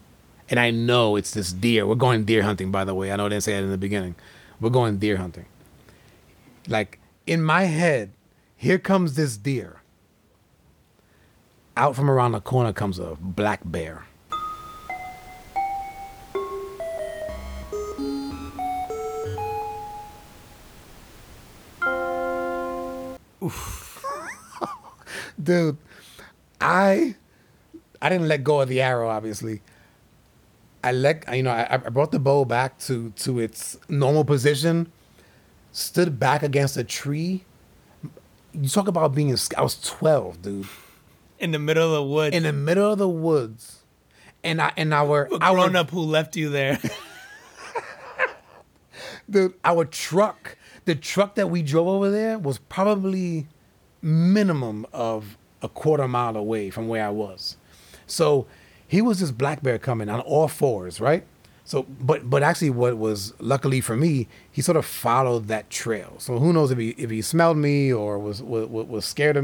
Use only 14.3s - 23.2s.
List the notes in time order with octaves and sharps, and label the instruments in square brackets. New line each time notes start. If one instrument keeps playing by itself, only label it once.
[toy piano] D#6
F#5
G5
G4
[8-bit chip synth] E5
D#5
C2
G#4
C#4
D#2
F#5
A4
G2
G#5
[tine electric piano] C4 C6 [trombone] F4 [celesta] F6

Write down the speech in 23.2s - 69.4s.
Oof. Dude, I I didn't let go of the arrow, obviously. I let you know I, I brought the bow back to to its normal position, stood back against a tree. You talk about being in, I was twelve, dude, in the middle of the woods, in the middle of the woods, and I and our a our grown up who left you there. dude, our truck, the truck that we drove over there was probably minimum of a quarter mile away from where I was. So he was this black bear coming on all fours, right? So, but but actually, what was luckily for me, he sort of followed that trail. So who knows if he if he smelled me or was was, was scared of